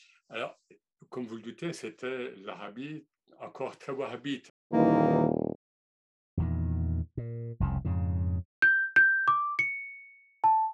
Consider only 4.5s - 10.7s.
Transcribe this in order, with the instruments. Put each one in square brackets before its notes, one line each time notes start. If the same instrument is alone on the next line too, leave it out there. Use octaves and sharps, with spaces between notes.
[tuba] D#1 [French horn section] D#3 E3 [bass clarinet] A#3
[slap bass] E2 A#2 D#3
A#2
F1 C2 F2 C#3
F2 G#2 C#3
[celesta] G6
G6
D6
C#7
A5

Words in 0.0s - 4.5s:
Alors, comme vous le doutez, c'était l'Arabie encore très wahhabite.